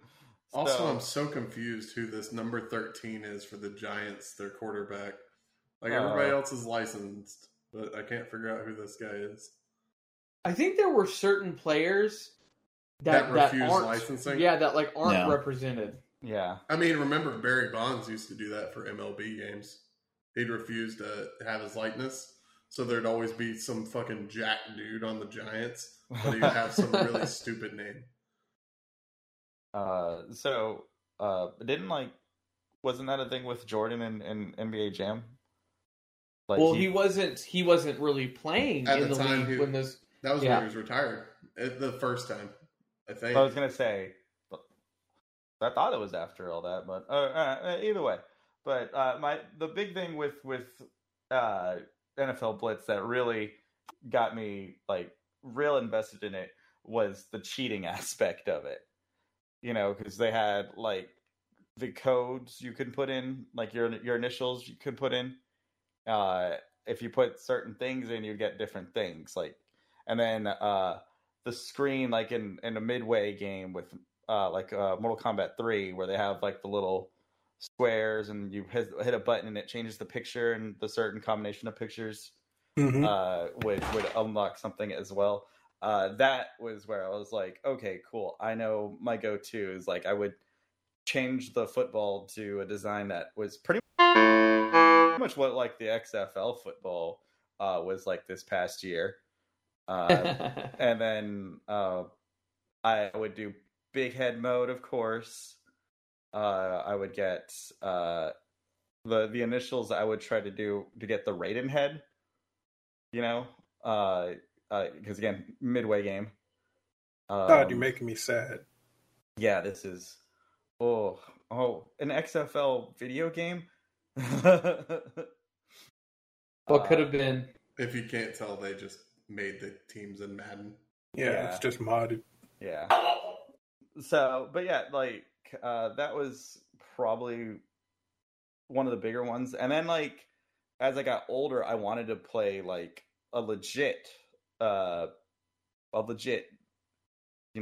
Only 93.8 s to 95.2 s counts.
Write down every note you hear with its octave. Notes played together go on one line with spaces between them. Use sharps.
F4
A2
E3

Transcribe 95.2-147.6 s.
much what like the XFL football uh, was like this past year. Uh, and then uh, I would do big head mode, of course. Uh, I would get uh, the the initials. I would try to do to get the Raiden head. You know, because uh, again, midway game. Um, God, you're making me sad. yeah, this is oh oh an XFL video game. what could have been? If you can't tell, they just made the teams in Madden. Yeah, Yeah. it's just modded. Yeah. So, but yeah, like uh that was probably one of the bigger ones. And then like as I got older, I wanted to play like a legit uh a legit you